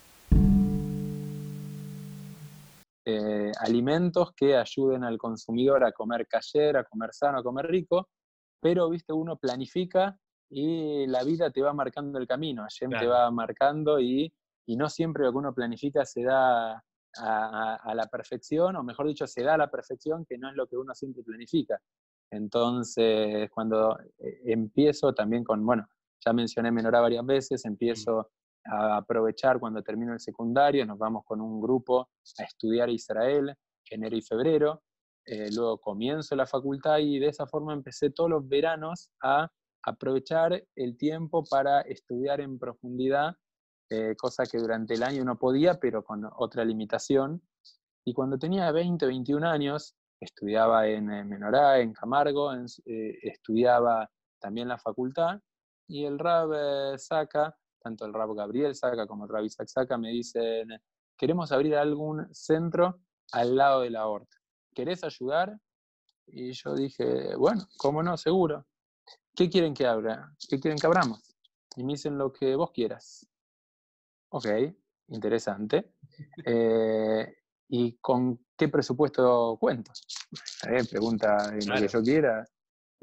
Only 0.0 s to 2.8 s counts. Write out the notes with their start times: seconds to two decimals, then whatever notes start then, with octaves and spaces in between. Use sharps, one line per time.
0.32 D3 G3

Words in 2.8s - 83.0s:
eh, alimentos que ayuden al consumidor a comer cayer, a comer sano, a comer rico, pero, viste, uno planifica y la vida te va marcando el camino, Hashem te va marcando y, no siempre lo que uno planifica se da a, la perfección, o mejor dicho, se da a la perfección, que no es lo que uno siempre planifica. Entonces, cuando eh, empiezo también con, bueno, ya mencioné Menorá varias veces, empiezo a aprovechar cuando termino el secundario, nos vamos con un grupo a estudiar Israel, enero y febrero, eh, luego comienzo la facultad y de esa forma empecé todos los veranos a aprovechar el tiempo para estudiar en profundidad, eh, cosa que durante el año no podía, pero con otra limitación. Y cuando tenía 20, 21 años, estudiaba en, Menorá, en Camargo, eh, estudiaba también la facultad, y el Rab Saca, tanto el Rab Gabriel Saca como el Rab Isaac Saca, me dicen, queremos abrir algún centro al lado de la horta. ¿Querés ayudar? Y yo dije, bueno, ¿cómo no? Seguro. ¿Qué quieren que abra? ¿Qué quieren que abramos? Y me dicen lo que vos quieras. Ok, interesante. Eh, ¿Y con qué presupuesto cuento? pregunta lo que yo quiera.